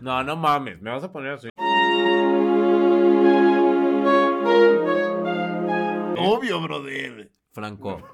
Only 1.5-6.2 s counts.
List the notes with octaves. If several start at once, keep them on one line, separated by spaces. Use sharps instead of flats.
G#3 C#4 F4 A#5
G#5
C#5
A#4
F3 G#3 D#4 C#5
F5
G#5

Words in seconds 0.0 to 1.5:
No, no mames, me vas a poner así.